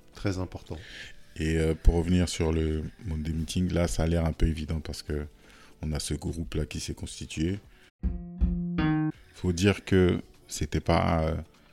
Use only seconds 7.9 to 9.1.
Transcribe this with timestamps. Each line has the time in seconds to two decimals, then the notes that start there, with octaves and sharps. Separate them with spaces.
8.03 F3
8.41 F3
8.78 D#3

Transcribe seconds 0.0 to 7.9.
Très important. Et pour revenir sur le Monday Meeting, là, ça a l'air un peu évident parce que on a ce groupe-là qui s'est constitué.